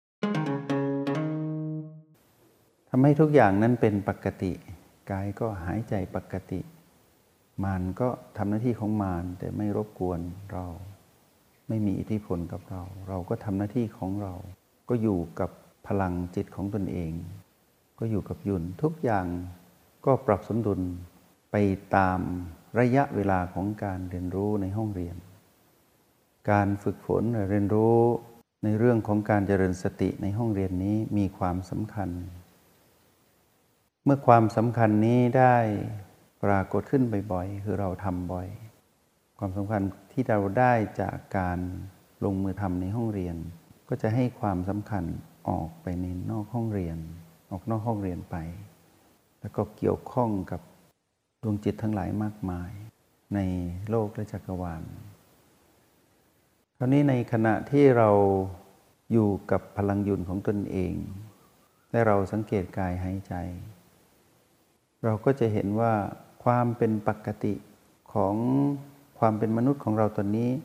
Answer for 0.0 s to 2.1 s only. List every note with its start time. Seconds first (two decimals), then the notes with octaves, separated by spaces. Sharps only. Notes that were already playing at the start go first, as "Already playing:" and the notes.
0.23 G#3
0.35 D#3
0.46 C#3
0.70 C#3
1.07 C#3
1.15 D#3